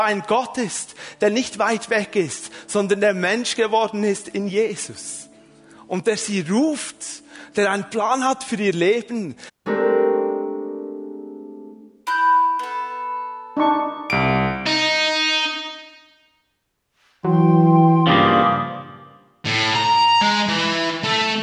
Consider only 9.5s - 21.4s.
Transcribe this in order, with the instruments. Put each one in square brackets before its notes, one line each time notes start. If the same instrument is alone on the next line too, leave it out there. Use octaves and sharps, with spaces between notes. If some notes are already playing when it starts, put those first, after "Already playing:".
[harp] G#3 A3 C4 D4 G4 A#4
[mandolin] E4 F#6 G6
B3 A4
[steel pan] D4 D#4 C#6
[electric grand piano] C2 D7 [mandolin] F4
[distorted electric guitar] D#4
[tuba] E3 [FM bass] F#3 [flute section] G5 C6
[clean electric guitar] G2 A#2 F3 [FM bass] C#3 [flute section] D6 D#6
[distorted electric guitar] A2
A#5
G#3
E3
A3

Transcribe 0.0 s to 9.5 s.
ein Gott ist, der nicht weit weg ist, sondern der Mensch geworden ist in Jesus. Und der sie ruft, der einen Plan hat für ihr Leben,